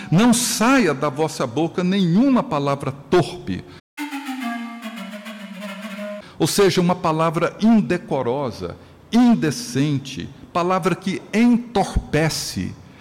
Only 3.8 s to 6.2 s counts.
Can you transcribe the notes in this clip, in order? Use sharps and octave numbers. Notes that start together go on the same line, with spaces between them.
D4
C#4
C4
A#3
A3
G3
G#3
A3
G3
F#3
G#3
G3
A3
G3
G#3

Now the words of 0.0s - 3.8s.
Não saia da vossa boca nenhuma palavra torpe,